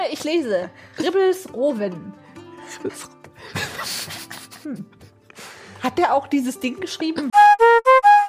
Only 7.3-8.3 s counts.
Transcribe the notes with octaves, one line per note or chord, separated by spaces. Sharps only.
G#5
A#4
C5
G#5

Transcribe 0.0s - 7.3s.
mal, ich lese. Ribbels Rowen. Hm. Hat der auch dieses Ding geschrieben,